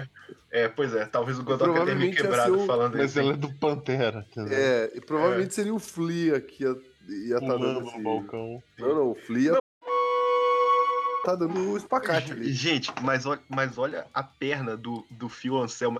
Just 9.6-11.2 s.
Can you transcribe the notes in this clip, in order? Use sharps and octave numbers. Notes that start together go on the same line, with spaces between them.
B4 C#6